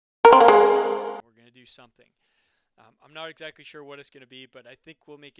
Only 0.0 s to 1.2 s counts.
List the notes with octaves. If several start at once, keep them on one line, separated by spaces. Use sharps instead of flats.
A#4
C4
A#3
G#3